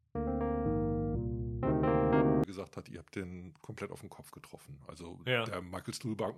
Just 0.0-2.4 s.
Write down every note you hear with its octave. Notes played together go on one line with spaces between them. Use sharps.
D2 D3 A#3
C4
A#3
A#1 G#2 D#3
C2 A#2
D2 C3 D#3 C4
C4
A#3
D2 C3 D#3 A#3